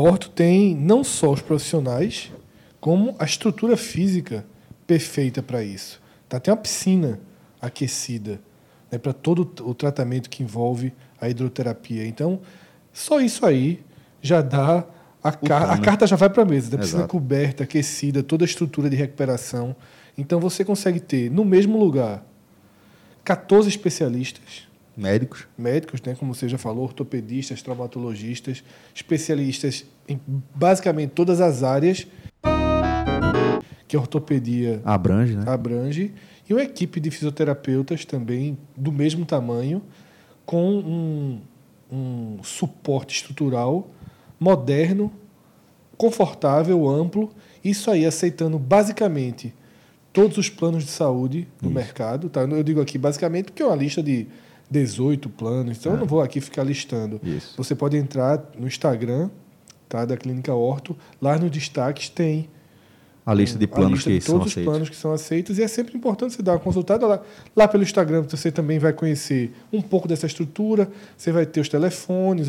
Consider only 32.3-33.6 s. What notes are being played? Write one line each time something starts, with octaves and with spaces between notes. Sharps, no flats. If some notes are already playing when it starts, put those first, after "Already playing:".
D1 F2 D#4 D#5
E4 F#5
G1 C#3 G5
E1 F#2 D3 E4 F6
B2 A3 D#4 F#4 G#4